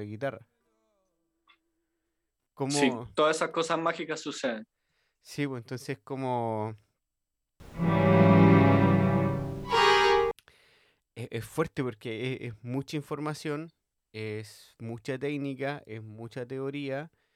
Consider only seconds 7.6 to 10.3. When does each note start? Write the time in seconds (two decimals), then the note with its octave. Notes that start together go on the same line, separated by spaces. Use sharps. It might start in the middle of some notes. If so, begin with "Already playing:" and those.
7.80 G#2 C#3 E3 F#3 G3
9.69 G4 G#4 A#4 B5 C#6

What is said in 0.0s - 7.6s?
guitarra. Como... Sí, todas esas cosas mágicas suceden. Sí, pues entonces como...